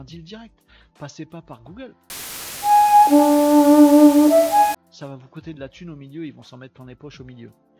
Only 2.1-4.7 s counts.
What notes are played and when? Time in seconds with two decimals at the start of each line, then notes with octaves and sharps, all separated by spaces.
2.63 G#5
3.09 D4
4.30 E5
4.51 G#5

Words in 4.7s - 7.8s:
Ça va vous coûter de la thune au milieu, ils vont s'en mettre plein les poches au milieu.